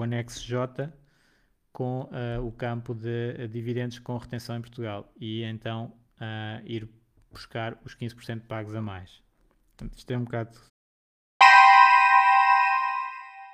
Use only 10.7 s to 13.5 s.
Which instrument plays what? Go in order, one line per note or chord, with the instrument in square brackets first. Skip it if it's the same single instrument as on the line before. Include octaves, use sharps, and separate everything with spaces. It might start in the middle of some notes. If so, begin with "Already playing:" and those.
[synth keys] G5 B5 C6 A#6 D#7 E7